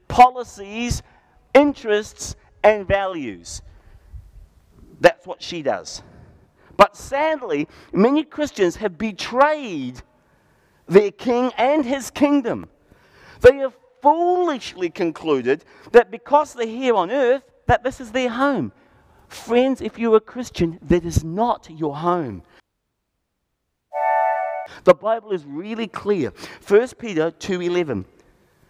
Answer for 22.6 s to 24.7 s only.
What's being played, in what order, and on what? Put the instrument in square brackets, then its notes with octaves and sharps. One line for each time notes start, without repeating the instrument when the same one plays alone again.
[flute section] D5 E5 F#5 A5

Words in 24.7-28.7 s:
The Bible is really clear. 1 Peter 2:11